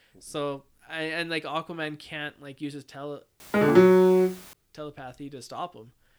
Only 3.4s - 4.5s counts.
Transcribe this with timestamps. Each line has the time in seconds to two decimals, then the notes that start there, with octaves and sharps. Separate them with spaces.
3.54 G#3
3.61 D3
3.68 A#2
3.75 F#3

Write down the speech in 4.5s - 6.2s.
telepathy to stop him.